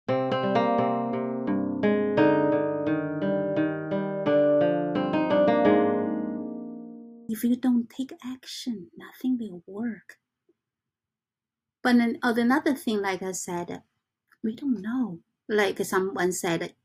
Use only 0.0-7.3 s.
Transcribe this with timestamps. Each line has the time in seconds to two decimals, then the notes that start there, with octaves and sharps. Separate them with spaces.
0.08 C3 C4
0.31 C4
0.43 G3
0.55 A#3
0.78 C3 C4
1.13 C3
1.47 G2
1.83 G#3
2.17 D3 D#4
2.52 D3
2.87 D#3
3.22 G3
3.56 D#3
3.91 G3
4.26 D3 D4
4.61 F3
4.95 G2 C4
5.13 D#4
5.30 G2 D4
5.48 A#3
5.65 G#2 G#3